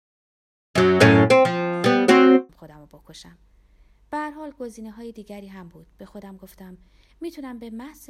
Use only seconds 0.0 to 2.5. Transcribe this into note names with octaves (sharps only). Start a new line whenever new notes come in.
F#2 F#3
F#2 A2 C#4
C4
F3
G3 B3
C4 F#4 C#5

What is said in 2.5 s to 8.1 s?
خودم رو بکشم. به حال گزینه های دیگری هم بود. به خودم گفتم می‌تونم به محض